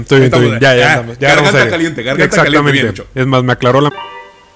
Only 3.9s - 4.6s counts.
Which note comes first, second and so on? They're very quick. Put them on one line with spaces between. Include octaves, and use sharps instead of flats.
G4 D5 A#5 B5 B4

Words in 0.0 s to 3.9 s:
estoy bien, estoy bien. Ya, ya, Ah, ya garganta caliente, garganta caliente. Exactamente. Bien hecho. Es más, me aclaró la